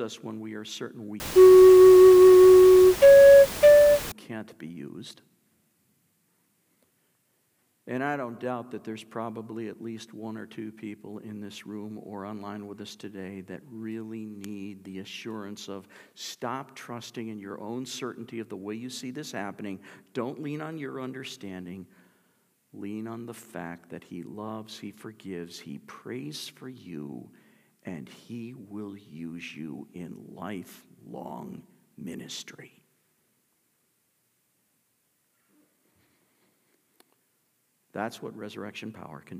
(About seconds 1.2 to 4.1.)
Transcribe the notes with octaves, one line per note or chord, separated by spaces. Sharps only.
F#4
C#5
D5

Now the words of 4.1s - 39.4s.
can't be used. And I don't doubt that there's probably at least one or two people in this room or online with us today that really need the assurance of stop trusting in your own certainty of the way you see this happening. Don't lean on your understanding. Lean on the fact that He loves, He forgives, He prays for you, and He will use you in lifelong ministry. That's what resurrection power can